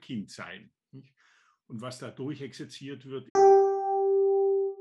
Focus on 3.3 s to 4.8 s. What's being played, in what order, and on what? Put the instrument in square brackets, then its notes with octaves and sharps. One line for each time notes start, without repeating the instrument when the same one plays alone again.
[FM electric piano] G4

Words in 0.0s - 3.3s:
Kindsein. Nicht? Und was da durchexerziert wird,